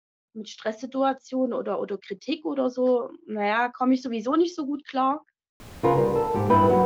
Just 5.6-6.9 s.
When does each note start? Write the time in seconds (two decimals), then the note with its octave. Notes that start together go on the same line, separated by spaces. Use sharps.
5.83 C#3 F4 A#4 B4
5.97 G3
6.15 A4
6.34 G#2 G4
6.50 G2 E4 B4 G5
6.69 F#3